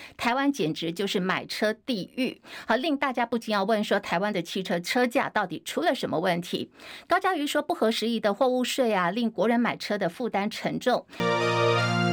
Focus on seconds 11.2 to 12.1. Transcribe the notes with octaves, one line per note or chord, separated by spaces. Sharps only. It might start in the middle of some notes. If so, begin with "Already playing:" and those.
Already playing: A#2 F3 A#4 D5 A#5 D6
D#5 D#6
A#2 F3 F5 F6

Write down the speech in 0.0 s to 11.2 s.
台湾简直就是买车地狱。”好，令大家不禁要问说：“台湾的汽车车价到底出了什么问题？”高嘉瑜说：“不合时宜的货物税啊，令国人买车的负担沉重。